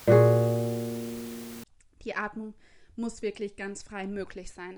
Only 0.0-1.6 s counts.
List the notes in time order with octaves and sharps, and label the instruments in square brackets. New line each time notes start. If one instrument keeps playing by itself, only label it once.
[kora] A#2 F#4 G#4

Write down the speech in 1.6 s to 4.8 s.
Die Atmung muss wirklich ganz frei möglich sein.